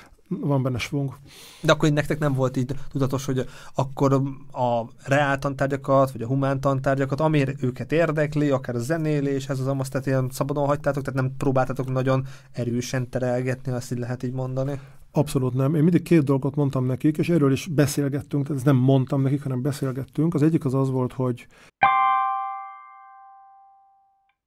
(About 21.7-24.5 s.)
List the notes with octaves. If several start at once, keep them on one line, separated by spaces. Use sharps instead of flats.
G5 C6 D6